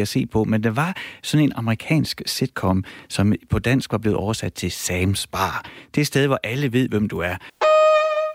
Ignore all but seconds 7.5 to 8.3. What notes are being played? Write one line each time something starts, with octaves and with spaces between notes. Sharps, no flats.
D#5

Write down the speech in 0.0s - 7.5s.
at se på, men der var sådan en amerikansk sitcom, som på dansk var blevet oversat til Sam's Bar. Det er et sted, hvor alle ved, hvem du er.